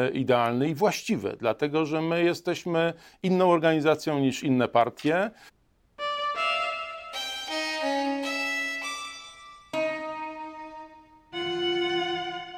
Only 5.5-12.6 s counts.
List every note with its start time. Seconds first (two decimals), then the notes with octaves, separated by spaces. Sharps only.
5.99 D5
6.36 E5 F5
7.12 G5
7.49 D#4
7.82 C#4
8.23 E5
8.83 D6
9.73 D#4
11.34 F4 F#5